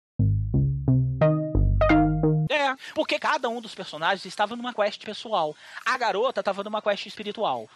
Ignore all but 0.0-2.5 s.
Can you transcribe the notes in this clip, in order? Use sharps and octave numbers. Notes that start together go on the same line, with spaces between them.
G#1
C#2
C3
D#3 D#5
G1
D#5
D#3 F5
D#3